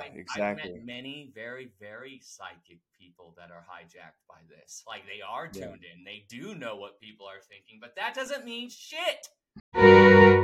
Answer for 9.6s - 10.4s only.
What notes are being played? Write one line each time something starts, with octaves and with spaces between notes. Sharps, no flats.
G2 G3 F#4 A#4 B4